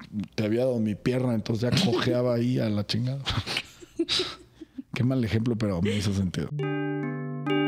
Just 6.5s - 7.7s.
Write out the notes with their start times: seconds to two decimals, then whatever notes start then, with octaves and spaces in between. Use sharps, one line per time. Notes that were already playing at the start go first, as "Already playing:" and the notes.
Already playing: D3
6.59 D4 G4
7.03 B3
7.47 D4 G4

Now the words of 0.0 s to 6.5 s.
te había dado mi pierna, entonces ya cojeaba ahí a la chingada. Qué mal ejemplo, pero me hizo sentido.